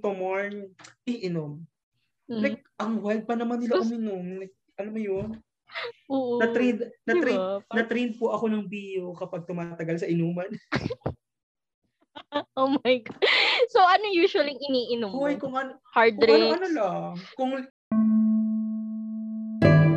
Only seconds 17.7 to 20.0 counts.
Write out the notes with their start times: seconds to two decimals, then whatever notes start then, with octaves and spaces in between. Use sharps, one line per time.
17.92 A3
19.62 D#3 E4 D5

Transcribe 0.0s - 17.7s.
to mourn, iinom. Mhm. Like, ang wild pa naman nila uminom. Like, ano mo yun? Oo. Na-train, na-train, Diba? Na-train po ako ng bio kapag tumatagal sa inuman. Oh my God. So, ano usually iniinom mo? Hoy, kung ano, Hard kung ano, ano lang. Kung